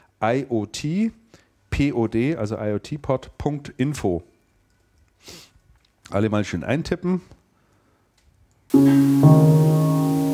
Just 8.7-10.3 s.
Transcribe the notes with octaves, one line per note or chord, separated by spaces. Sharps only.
C#3
D#3